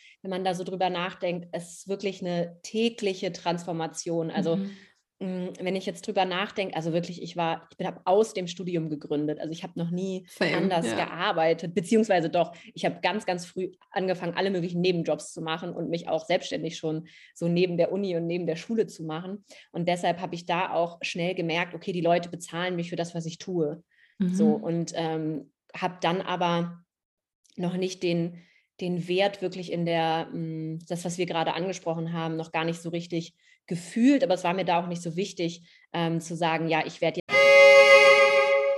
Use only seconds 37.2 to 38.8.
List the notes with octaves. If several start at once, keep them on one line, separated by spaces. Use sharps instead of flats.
G#4 C#5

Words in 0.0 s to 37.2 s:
wenn man da so drüber nachdenkt, es ist wirklich eine tägliche Transformation. Also mhm. Mm, wenn ich jetzt drüber nachdenke, also wirklich, ich war, ich habe aus dem Studium gegründet. Also ich habe noch nie Same, anders ja. gearbeitet, beziehungsweise doch, ich habe ganz, ganz früh angefangen, alle möglichen Nebenjobs zu machen und mich auch selbstständig schon so neben der Uni und neben der Schule zu machen. Und deshalb habe ich da auch schnell gemerkt, okay, die Leute bezahlen mich für das, was ich tue. Mhm. So, und ähm, habe dann aber noch nicht den, den Wert wirklich in der, hm, das, was wir gerade angesprochen haben, noch gar nicht so richtig gefühlt. Aber es war mir da auch nicht so wichtig ähm, zu sagen, ja, ich werde